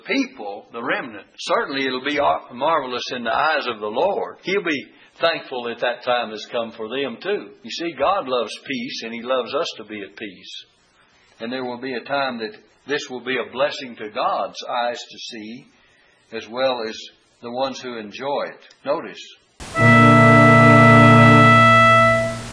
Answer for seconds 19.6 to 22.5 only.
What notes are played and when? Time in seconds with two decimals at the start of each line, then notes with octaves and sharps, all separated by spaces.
19.76 A#2 D3 E5